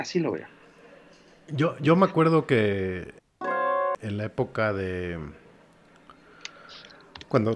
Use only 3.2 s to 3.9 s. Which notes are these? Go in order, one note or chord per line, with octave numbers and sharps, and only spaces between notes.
F#4 C5 C#5 F5